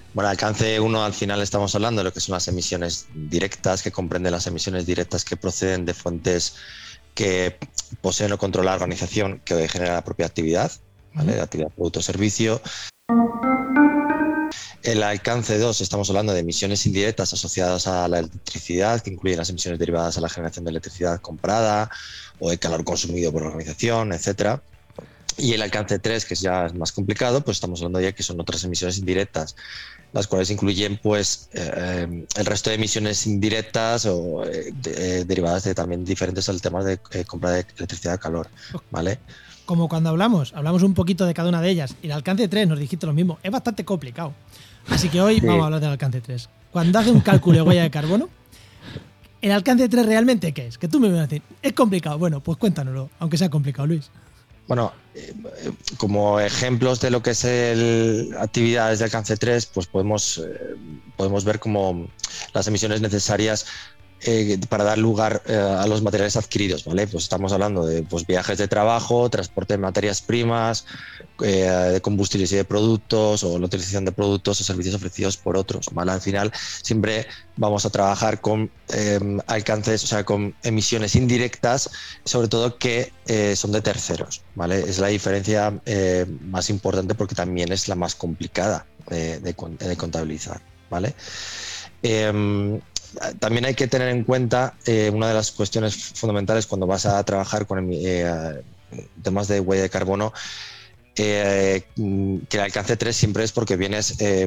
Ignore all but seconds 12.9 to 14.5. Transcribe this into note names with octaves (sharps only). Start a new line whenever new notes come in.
A#3
C4
D4
D#4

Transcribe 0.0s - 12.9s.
Bueno, alcance 1 al final estamos hablando de lo que son las emisiones directas, que comprenden las emisiones directas que proceden de fuentes que poseen o controla la organización que genera la propia actividad, ¿vale? La actividad producto o servicio.